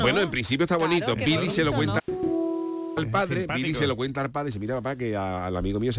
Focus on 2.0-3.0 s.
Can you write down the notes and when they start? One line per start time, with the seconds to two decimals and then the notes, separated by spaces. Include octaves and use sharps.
2.08 F#4
2.23 E4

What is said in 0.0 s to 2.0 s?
Bueno, en principio está bonito. Billy se lo cuenta ¿no?